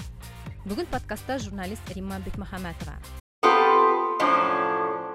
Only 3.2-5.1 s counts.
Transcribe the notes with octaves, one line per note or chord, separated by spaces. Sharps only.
B3 C4 F4 G4 A4 B4
F#2 A2 F3 C#4 D4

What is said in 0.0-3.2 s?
бүгүн подкастта журналист римма бекмөхәмәтова